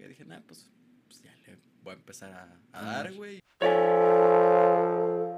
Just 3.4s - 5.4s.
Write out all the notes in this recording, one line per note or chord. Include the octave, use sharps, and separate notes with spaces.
F3 A4 C#5 D5 G#5